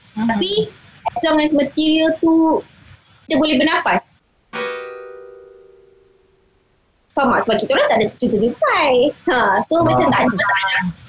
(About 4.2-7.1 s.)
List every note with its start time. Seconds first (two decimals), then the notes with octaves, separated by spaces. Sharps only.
4.53 F#4 G4 A#4 B4 C#5 D#5